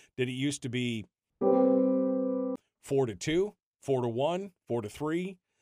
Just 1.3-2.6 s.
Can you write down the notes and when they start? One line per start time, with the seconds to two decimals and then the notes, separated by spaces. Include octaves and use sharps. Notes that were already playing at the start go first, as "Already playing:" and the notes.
1.41 G3 C4 G4 B4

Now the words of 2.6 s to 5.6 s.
four to two, four to one, four to three?